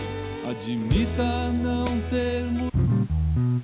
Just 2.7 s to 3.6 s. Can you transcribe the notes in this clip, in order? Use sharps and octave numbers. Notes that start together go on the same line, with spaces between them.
C2 F#2 C3 F3
A#2 C#3 G3
D#2
B2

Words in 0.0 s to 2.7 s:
Admita não ter